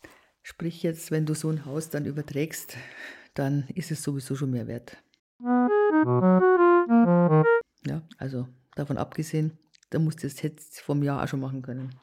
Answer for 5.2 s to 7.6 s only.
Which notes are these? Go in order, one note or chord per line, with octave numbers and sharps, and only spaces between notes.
B3
G#4
D#4
B2
F#3
F#4
F4
A#3
F3
D#3
A#4